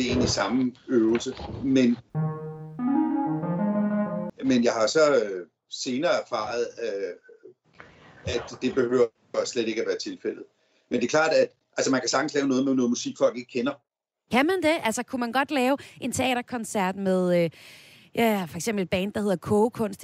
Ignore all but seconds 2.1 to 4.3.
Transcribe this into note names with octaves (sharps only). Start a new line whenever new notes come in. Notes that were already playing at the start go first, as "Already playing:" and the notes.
D#3
B3
C#4
D#4
C#4
D#3
F3
G#3
G#3
G#3
F3